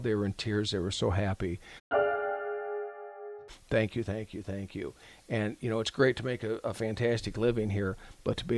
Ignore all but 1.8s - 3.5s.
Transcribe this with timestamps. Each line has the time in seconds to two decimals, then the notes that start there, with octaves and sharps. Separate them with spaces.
1.91 G#4 D5 F5 G5 F6 F#6